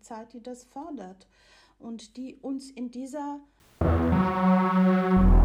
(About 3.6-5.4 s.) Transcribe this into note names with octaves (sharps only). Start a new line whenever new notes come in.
E2
F#3
E1